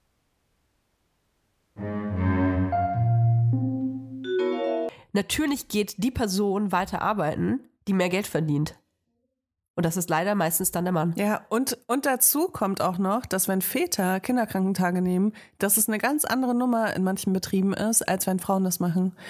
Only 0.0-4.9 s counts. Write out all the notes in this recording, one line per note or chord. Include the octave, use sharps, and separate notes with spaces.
G#2
F#2
F5
A#2
C4
F#4
B3 E4 A#4 C#5 A5 C#6
F5
E5